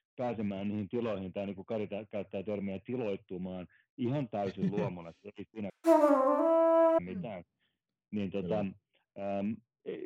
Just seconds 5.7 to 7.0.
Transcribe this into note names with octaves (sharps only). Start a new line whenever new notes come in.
E4
D#4
D4
C#4
C4
D4
E4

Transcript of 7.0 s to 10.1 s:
mm. mitään. Niin, tota, ähm,